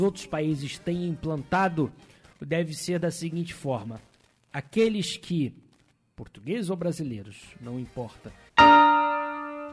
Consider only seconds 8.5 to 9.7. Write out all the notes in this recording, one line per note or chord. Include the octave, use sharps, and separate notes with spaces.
D4 A#5 D#6 F6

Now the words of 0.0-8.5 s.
outros países têm implantado deve ser da seguinte forma: aqueles que, portugueses ou brasileiros, não importa,